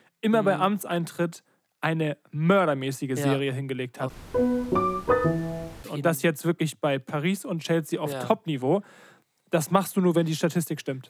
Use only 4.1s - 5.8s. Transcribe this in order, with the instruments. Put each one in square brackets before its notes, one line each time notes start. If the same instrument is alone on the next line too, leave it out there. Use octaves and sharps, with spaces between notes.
[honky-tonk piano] B3 B4
F#3 D6
A#4 B4 D#6 A6
E3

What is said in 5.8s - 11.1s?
Auf Und das jetzt wirklich bei Paris und Chelsea auf. Top-Niveau. Das machst du nur, wenn die Statistik stimmt.